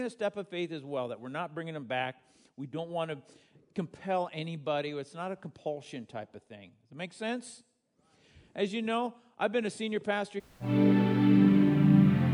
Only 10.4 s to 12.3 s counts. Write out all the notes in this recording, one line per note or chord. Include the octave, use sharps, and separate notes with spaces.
B2 G3 D4 A4
F2 D3 G3
F2 C3 F3 A3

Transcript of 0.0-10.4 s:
a step of faith as well, that we're not bringing them back. We don't want to compel anybody. It's not a compulsion type of thing. Does it make sense? As you know, I've been a senior pastor